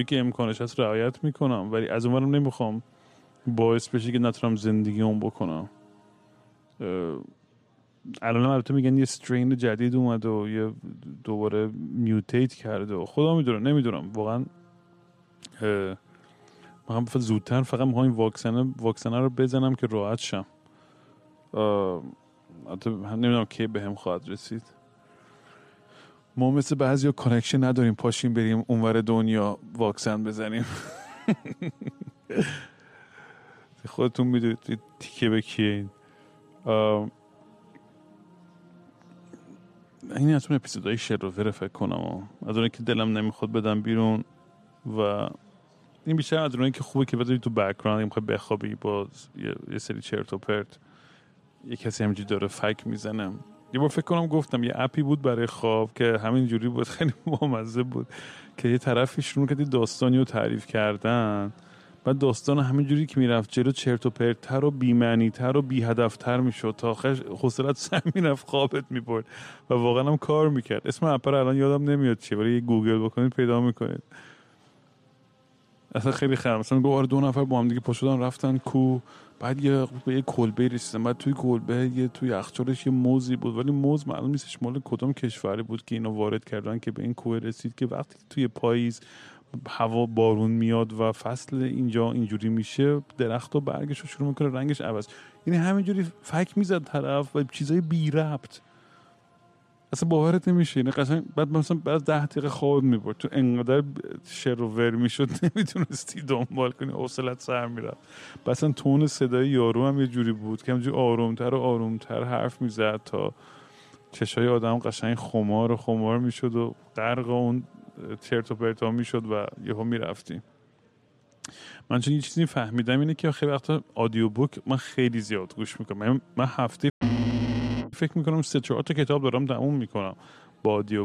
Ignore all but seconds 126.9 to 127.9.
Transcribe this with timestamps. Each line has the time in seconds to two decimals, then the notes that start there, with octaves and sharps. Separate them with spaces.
127.02 G#1 A2 A#3 B3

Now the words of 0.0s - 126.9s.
که امکانش هست رعایت می‌کنم. ولی از اونورم نمی‌خوام باعث بشه که نتونم زندگی اون بکنم الان البته میگن یه سترین جدید اومد و یه دوباره میوتیت کرده و خدا می‌دونه نمی‌دونم. واقعا من زودتر فقط می‌خوام این واکسن واکسنه رو بزنم که راحت شم. نمی‌دونم کی به هم خواهد رسید. ما مثل بعضی ها connection نداریم پاشیم بریم اونور دنیا واکسن بزنیم. خودتون می‌دونید تیکه به کیه این. این از اون اپیزودهای شر و ور فکر کنم از اونه که دلم نمی‌خواد بدم بیرون و این بیشتر از اونه که خوبه که بذاری تو background می‌خوای بخوابی باز یه سری چرت و پرت. یه کسی همینجوری داره فک می‌زنم یه بار فکر کنم گفتم یه اپی بود برای خواب که همین جوری بود خیلی بامزه بود که یه طرفی شروع کردی داستانی رو تعریف کردن. بعد داستان همین جوری که می‌رفت جلو چرت و پرتر و بیمعنیتر و بی هدفتر می‌شد. تا آخر خسرت سر می‌رفت خوابت می‌برد و واقعا هم کار می‌کرد. اسم اپ الان یادم نمیاد چیه ولی گوگل بکنید پیدا می‌کنید. اصلا خیلی خرم مثلا گوهر دو نفر با هم دیگه پاشدن رفتن کو. بعد یه به یه کلبه رسیدن بعد توی کلبه یه توی یخچالش یه موزی بود. ولی موز معلوم نیستش مال کدوم کشوری بود که اینو وارد کردن که به این کوه رسید که وقتی توی پاییز هوا بارون میاد و فصل اینجا اینجوری میشه درخت و برگش رو شروع می‌کنه رنگش عوض. یعنی همینجوری فک می‌زد طرف و چیزای بی ربط اصلا باورت نمیشه. اینه قشنگ بعد مثلا بعد ده دقیقه خواب می‌برد. تو انقدر شر و ور می‌شد نمی‌تونستی دنبال کنی. حوصلت سر می‌رفت. اصلا تون صدای یارو هم یه جوری بود که همجوری آرومتر و آرومتر حرف می‌زد تا چشای آدم قشنگ خمار و خمار می‌شد و غرق اون چرت و پرتا می‌شد و یهو می‌رفتیم. من چون یه چیزی فهمیدم اینه که خیلی وقتا آدیو بوک من خیلی زیاد گوش می‌کنم. من هفته